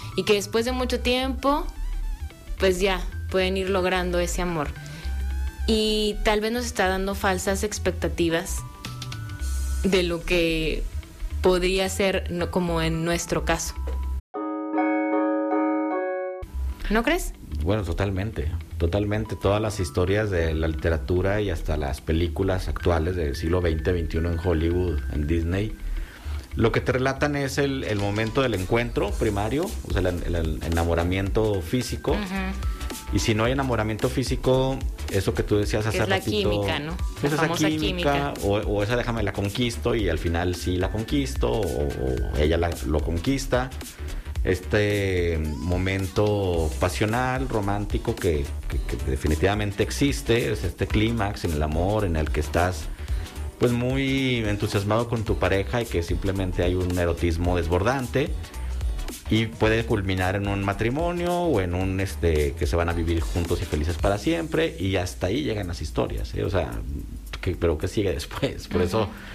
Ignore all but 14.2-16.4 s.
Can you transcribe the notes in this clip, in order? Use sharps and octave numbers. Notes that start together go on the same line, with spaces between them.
D#4 G#4 C#5 F#5
D#4 G#4 C#5 F#5
D#4 G#4 C#5 F#5
D#4 G#4 C#5 F#5
F#4 C#5 F#5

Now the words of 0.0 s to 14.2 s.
y que después de mucho tiempo pues ya pueden ir logrando ese amor. Y tal vez nos está dando falsas expectativas de lo que podría ser como en nuestro caso.